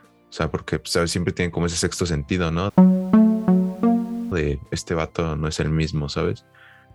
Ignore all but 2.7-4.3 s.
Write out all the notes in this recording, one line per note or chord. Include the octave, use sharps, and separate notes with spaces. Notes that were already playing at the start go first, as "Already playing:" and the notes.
F#3
A3
F#3
A#3